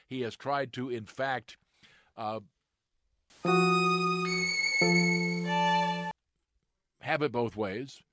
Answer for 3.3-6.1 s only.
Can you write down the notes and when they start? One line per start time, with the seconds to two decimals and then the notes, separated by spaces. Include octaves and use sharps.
3.45 F3 F#4 D#6
4.27 C#7
4.81 F3 A4
5.46 D5 A5